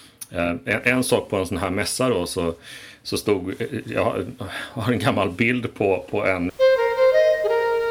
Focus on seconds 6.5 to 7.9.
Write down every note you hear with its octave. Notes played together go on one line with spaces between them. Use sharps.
C5
A#4
C5
D#5
G#4
A#4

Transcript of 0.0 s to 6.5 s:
en, en, sak på en sån här mässa då så så stod, eh, jag har en gammal bild på, på en